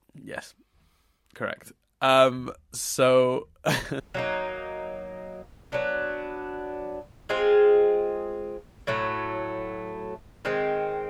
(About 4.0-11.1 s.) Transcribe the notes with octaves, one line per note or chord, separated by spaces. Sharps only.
F#3 A#3 D#4
F#3 B3 D4
G#3 C4 F4 G#4
A2 F#3 A3
D#3 G#3 C4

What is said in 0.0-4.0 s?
Yes, correct. Um, so,